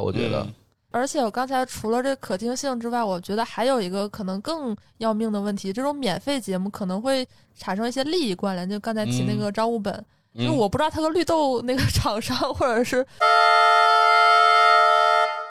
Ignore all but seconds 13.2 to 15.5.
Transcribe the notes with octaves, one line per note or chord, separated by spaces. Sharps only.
A4 D#5 F5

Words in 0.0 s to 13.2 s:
我觉得，嗯而且我刚才除了这可听性之外，我觉得还有一个可能更要命的问题，这种免费节目可能会产生一些利益关联。就刚才提那个招物本，因为嗯我不知道它和绿豆那个厂商或者是